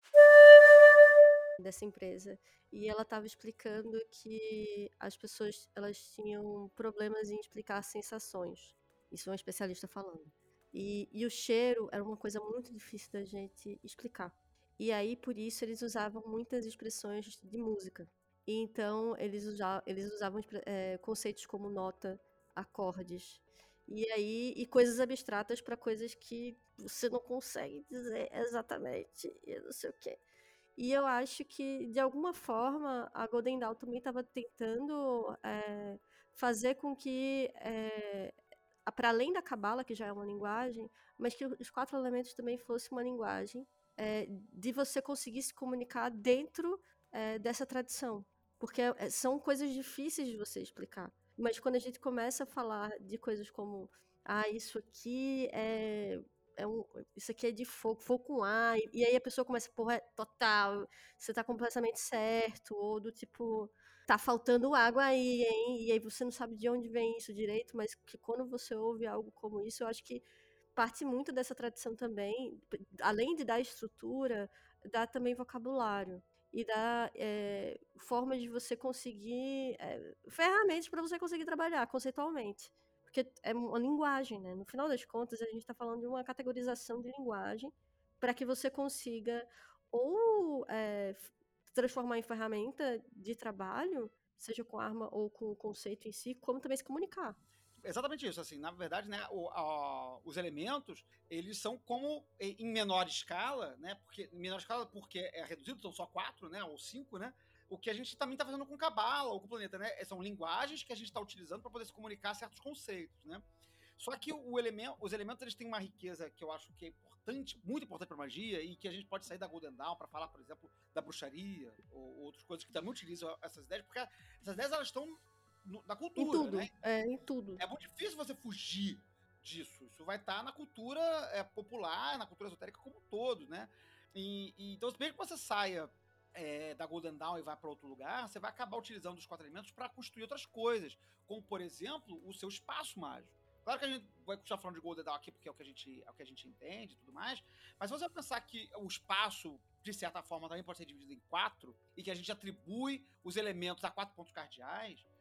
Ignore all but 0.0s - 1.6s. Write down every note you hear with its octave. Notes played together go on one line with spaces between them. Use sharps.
D5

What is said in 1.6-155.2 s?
dessa empresa e ela estava explicando que as pessoas elas tinham problemas em explicar sensações. Isso é um especialista falando. E, e o cheiro era uma coisa muito difícil da gente explicar. E aí por isso eles usavam muitas expressões de música. E então eles usavam, eles usavam é, conceitos como nota, acordes. E aí, e coisas abstratas para coisas que você não consegue dizer exatamente e não sei o quê. E eu acho que, de alguma forma, a Golden Dawn também estava tentando é, fazer com que, é, para além da Cabala, que já é uma linguagem, mas que os quatro elementos também fosse uma linguagem é, de você conseguir se comunicar dentro dessa tradição. Porque são coisas difíceis de você explicar. Mas quando a gente começa a falar de coisas como, ah, isso aqui é. é um, isso aqui é de fogo, fogo com ar, e, e aí a pessoa começa, porra, é total, você tá completamente certo, ou do tipo, tá faltando água aí, hein? E aí você não sabe de onde vem isso direito, mas que quando você ouve algo como isso, eu acho que parte muito dessa tradição também, além de dar estrutura, dá também vocabulário e dá é, formas de você conseguir é, ferramentas para você conseguir trabalhar conceitualmente. Porque é uma linguagem, né? No final das contas, a gente está falando de uma categorização de linguagem para que você consiga ou é, transformar em ferramenta de trabalho, seja com arma ou com o conceito em si, como também se comunicar exatamente isso. Assim, na verdade, né, o, a, os elementos eles são como em menor escala, né? Porque em menor escala porque é reduzido, são só quatro, né? Ou cinco, né? O que a gente também está fazendo com Cabala ou com o planeta, né? São linguagens que a gente está utilizando para poder se comunicar certos conceitos, né? Só que o elemento, os elementos eles têm uma riqueza que eu acho que é importante, muito importante para magia e que a gente pode sair da Golden Dawn para falar, por exemplo, da bruxaria ou outras coisas que também utilizam essas ideias, porque essas ideias elas estão no, na cultura, em tudo, né? É, em tudo. É muito difícil você fugir disso. Isso vai estar tá na cultura é, popular, na cultura esotérica como um todo, né? E, e, então, mesmo que você saia é, da Golden Dawn e vá para outro lugar, você vai acabar utilizando os quatro elementos para construir outras coisas, como, por exemplo, o seu espaço mágico. Claro que a gente vai continuar falando de Golden Dawn aqui, porque é o que a gente, é o que a gente entende e tudo mais, mas se você pensar que o espaço, de certa forma, também pode ser dividido em quatro, e que a gente atribui os elementos a quatro pontos cardeais,